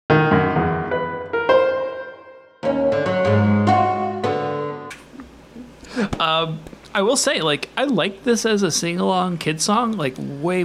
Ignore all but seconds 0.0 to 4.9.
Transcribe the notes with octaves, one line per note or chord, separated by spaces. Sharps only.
D#3
F#2
E2
B4
A#4
C5
D#2 C#4
D3
F#3
G#2 G#3
F4 F#4
D3 B3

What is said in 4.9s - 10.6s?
I will say, like, I like this as a sing along kid song, like way